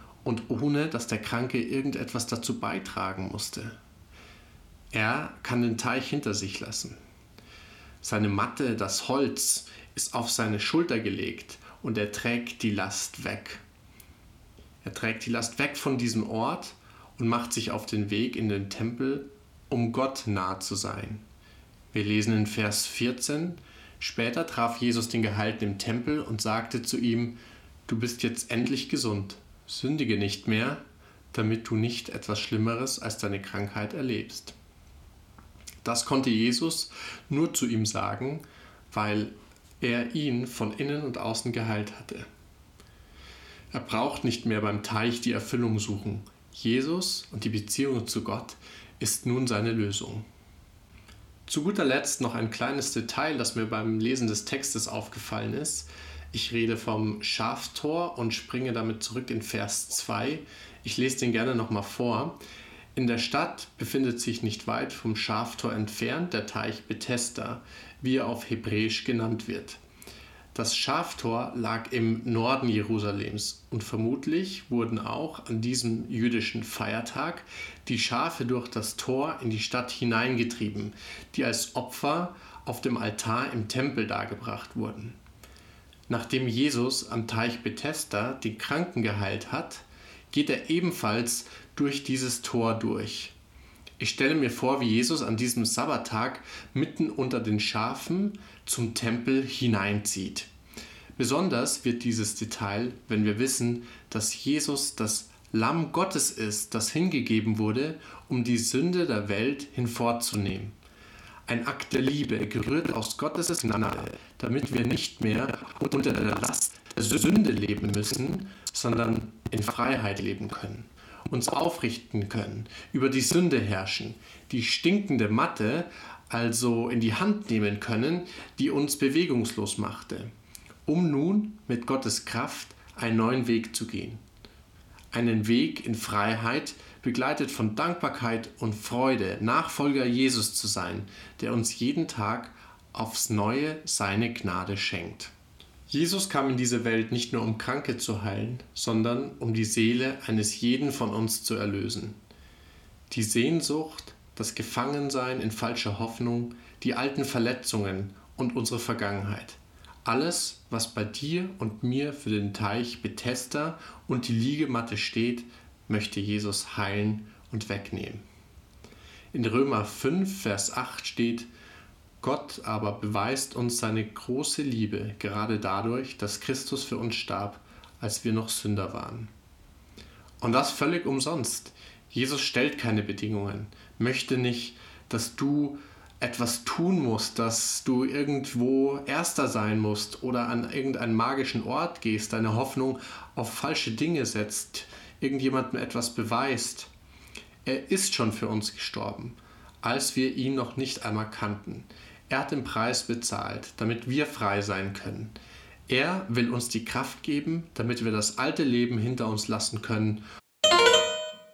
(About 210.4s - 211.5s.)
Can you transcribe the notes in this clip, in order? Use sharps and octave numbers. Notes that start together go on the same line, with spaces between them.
D#5
F4
A#4
B4
D#5